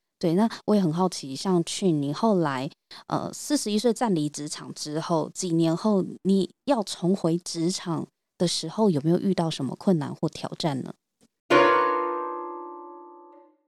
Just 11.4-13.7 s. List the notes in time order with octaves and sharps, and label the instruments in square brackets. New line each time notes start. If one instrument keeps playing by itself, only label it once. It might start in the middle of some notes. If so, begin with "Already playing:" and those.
[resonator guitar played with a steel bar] D4 D#4 F4 A#4 B4 C#5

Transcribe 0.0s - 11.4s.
对，那我也很好奇，像去你后来，呃，四十一岁暂离职场之后，几年后你要重回职场的时候，有没有遇到什么困难或挑战呢？